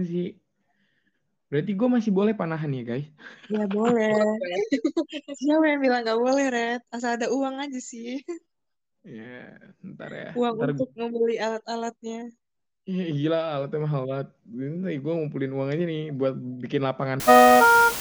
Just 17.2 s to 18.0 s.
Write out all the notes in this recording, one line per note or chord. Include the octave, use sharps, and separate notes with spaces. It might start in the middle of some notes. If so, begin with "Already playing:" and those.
B3 D#5
A#4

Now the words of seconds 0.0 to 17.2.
sih berarti gue masih boleh panahan ya guys Ya boleh. Siapa yang bilang gak boleh, Red? Asal ada uang aja sih. ya ntar ya Uang ntar untuk membeli alat-alatnya. Ya, gila alatnya mahal banget ini gue ngumpulin uang aja nih buat bikin lapangan